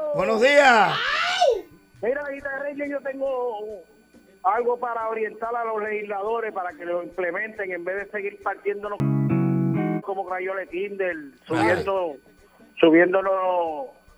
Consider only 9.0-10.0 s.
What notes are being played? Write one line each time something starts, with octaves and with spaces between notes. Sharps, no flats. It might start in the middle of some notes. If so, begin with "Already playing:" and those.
Already playing: C#3 G#3 C#4 E4
C#3 F#3 B3 E4
E3 G#3 D#4 F#4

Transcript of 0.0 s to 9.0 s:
Buenos días. Mira, guitarreño, yo tengo algo para orientar a los legisladores para que lo implementen en vez de seguir partiéndonos